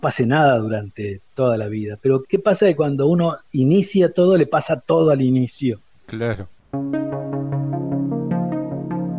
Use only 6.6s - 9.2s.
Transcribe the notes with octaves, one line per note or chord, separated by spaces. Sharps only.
C#3
D#4
C#3
C#3
C#3
F3
C#3
A#3
F3
D#4
C#3
F3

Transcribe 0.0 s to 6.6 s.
pase nada durante toda la vida. Pero, ¿qué pasa de cuando uno inicia todo, le pasa todo al inicio? Claro.